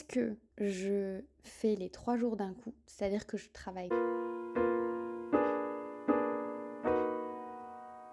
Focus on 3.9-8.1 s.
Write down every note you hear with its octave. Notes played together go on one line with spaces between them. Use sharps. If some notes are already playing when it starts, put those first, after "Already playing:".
Already playing: A#3 F4 B4
A#3 F4 B4
A#3 D4 G#4 B4
A#3 D4 G#4 B4
A#3 D#4 F#4 B4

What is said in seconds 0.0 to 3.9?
que je fais les trois jours d'un coup, c'est-à-dire que je travaille